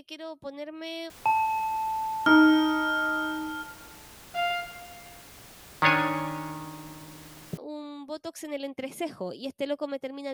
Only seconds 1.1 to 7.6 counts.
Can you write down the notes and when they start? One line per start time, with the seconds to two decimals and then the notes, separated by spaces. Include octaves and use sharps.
1.26 A5
2.26 D#4 F6
4.35 F5
5.82 D#3 C#4 D4 C#5 G#5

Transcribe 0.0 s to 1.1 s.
quiero ponerme